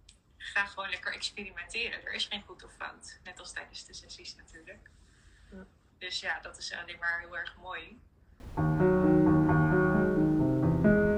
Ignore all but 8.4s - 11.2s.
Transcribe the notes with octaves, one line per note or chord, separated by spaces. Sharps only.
D#2
F#3
D#3
D#2
D#2
F#3
G#3
D#3
C3
E2
G#3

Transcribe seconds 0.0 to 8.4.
ga gewoon lekker experimenteren. Er is geen goed of fout. Net als tijdens de sessies natuurlijk. Ja. Dus ja, dat is alleen maar heel erg mooi.